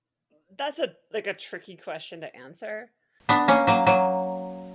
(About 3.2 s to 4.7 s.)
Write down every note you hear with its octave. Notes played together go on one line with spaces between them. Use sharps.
B3 D4
A#3 C#4
F#3 A#3
F#3 A#3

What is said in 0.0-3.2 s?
that's a like a tricky question to answer.